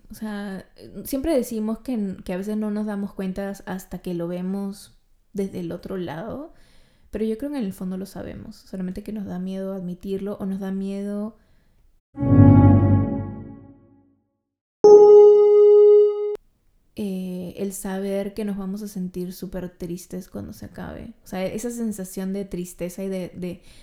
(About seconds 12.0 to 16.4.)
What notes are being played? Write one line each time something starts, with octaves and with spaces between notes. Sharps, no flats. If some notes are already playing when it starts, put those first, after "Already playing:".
G1 A2 C#4
G#4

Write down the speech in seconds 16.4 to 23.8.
eh, el saber que nos vamos a sentir súper tristes cuando se acabe. O sea, esa sensación de tristeza y de,